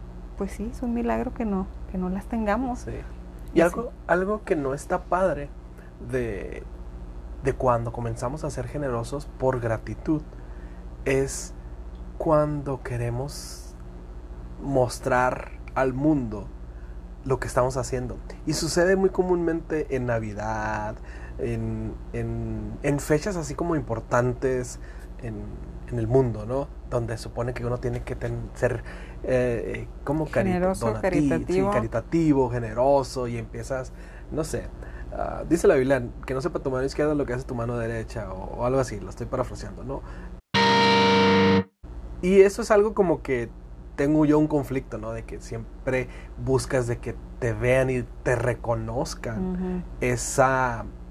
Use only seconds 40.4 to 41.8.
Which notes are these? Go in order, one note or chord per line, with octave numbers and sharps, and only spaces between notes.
G2 A#4